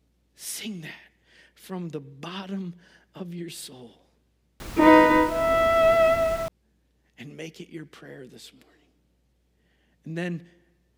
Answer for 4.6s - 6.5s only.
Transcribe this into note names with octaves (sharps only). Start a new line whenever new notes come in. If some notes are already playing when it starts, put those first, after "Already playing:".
D#4 B4
E5